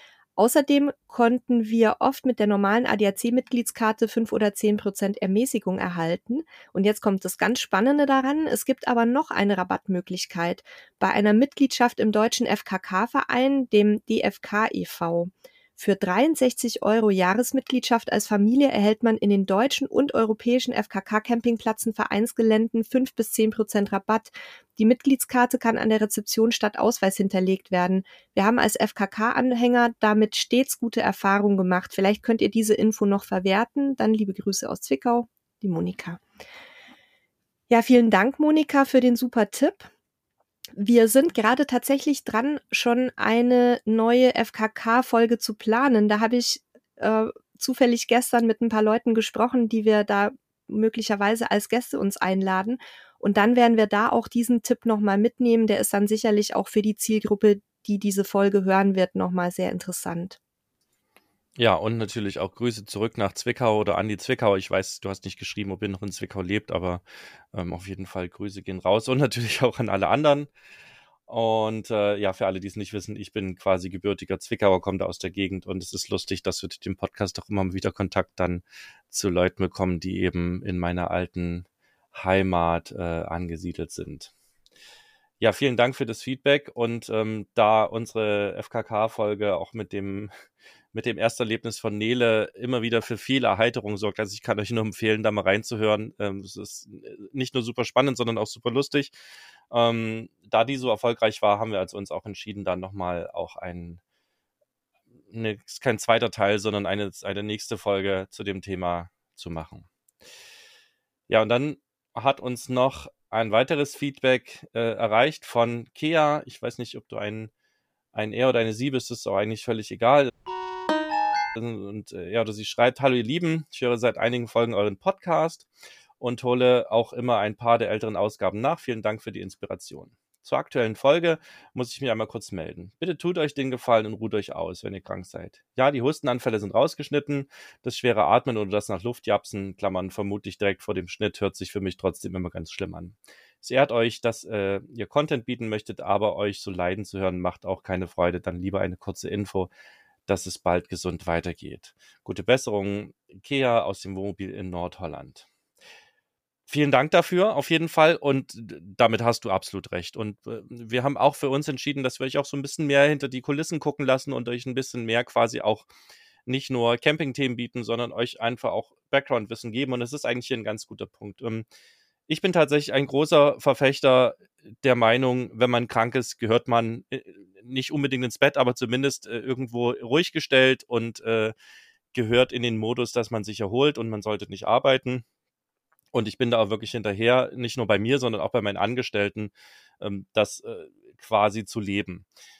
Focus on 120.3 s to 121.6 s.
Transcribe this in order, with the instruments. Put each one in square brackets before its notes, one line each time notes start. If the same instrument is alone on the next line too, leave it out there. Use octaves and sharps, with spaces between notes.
[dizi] F#4 [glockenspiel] A#5 B5
[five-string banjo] D#4 [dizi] E4
[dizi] G#5 [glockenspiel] A5 A6 E7
[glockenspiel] F#6 G6 C7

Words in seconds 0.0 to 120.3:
Außerdem konnten wir oft mit der normalen ADAC-Mitgliedskarte fünf oder zehn Prozent Ermäßigung erhalten. Und jetzt kommt das ganz Spannende daran. Es gibt aber noch eine Rabattmöglichkeit bei einer Mitgliedschaft im deutschen FKK-Verein, dem DFK e.V. Für 63 Euro Jahresmitgliedschaft als Familie erhält man in den deutschen und europäischen FKK-Campingplätzen Vereinsgeländen 5 bis 10 Prozent Rabatt. Die Mitgliedskarte kann an der Rezeption statt Ausweis hinterlegt werden. Wir haben als FKK-Anhänger damit stets gute Erfahrungen gemacht. Vielleicht könnt ihr diese Info noch verwerten. Dann liebe Grüße aus Zwickau, die Monika. Ja, vielen Dank, Monika, für den super Tipp. Wir sind gerade tatsächlich dran, schon eine neue FKK-Folge zu planen. Da habe ich äh, zufällig gestern mit ein paar Leuten gesprochen, die wir da möglicherweise als Gäste uns einladen. Und dann werden wir da auch diesen Tipp nochmal mitnehmen. Der ist dann sicherlich auch für die Zielgruppe, die diese Folge hören wird, nochmal sehr interessant. Ja, und natürlich auch Grüße zurück nach Zwickau oder an die Zwickau. Ich weiß, du hast nicht geschrieben, ob ihr noch in Zwickau lebt, aber ähm, auf jeden Fall Grüße gehen raus und natürlich auch an alle anderen. Und äh, ja, für alle, die es nicht wissen, ich bin quasi gebürtiger Zwickauer, komme da aus der Gegend und es ist lustig, dass wir mit dem Podcast auch immer wieder Kontakt dann zu Leuten bekommen, die eben in meiner alten Heimat äh, angesiedelt sind. Ja, vielen Dank für das Feedback und ähm, da unsere FKK-Folge auch mit dem mit dem Ersterlebnis von Nele immer wieder für viel Erheiterung sorgt. Also ich kann euch nur empfehlen, da mal reinzuhören. Ähm, es ist äh, nicht nur super spannend, sondern auch super lustig. Ähm, da die so erfolgreich war, haben wir also uns auch entschieden, dann nochmal auch ein, ne, kein zweiter Teil, sondern eine, eine nächste Folge zu dem Thema zu machen. Ja, und dann hat uns noch ein weiteres Feedback äh, erreicht von Kea. Ich weiß nicht, ob du ein, ein Er oder eine Sie bist, ist auch eigentlich völlig egal.